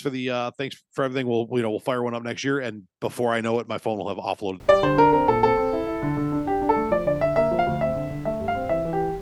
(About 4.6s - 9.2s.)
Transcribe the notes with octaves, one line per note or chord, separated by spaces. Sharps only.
G3 D5
D3 C5
D4 A#4
C4 A#4
A#2 A4
C4 A4
C4
E4
E4
D3
D3
D4
D4 G4
D4
A4
A3
F3 D5
D3 D5
D3 E5
A#3 E5
F3
F5
D2
C4 E5
D3
D3
A3 E5
G2
F5
C4
E3 E5
E3
G4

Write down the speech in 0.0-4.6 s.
for the uh thanks for everything. We'll you know we'll fire one up next year." And before I know it, my phone will have offloaded